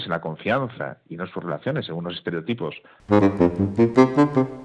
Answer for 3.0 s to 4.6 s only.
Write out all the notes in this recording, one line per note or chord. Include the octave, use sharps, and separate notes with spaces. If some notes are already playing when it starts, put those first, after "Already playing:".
G#2
G2
F2
G2
A#2
C3
D3
C3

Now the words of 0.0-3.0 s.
en la confianza y no sus relaciones en unos estereotipos